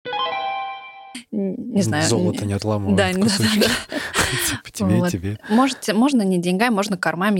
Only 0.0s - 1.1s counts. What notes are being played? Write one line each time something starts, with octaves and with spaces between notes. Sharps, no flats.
B4
G#5
C6
E5
G5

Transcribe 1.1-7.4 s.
не знаю. Золото не отламывает. Да, да, да. Типа тебе, вот. тебе. Можете, можно не деньгами, можно кормами.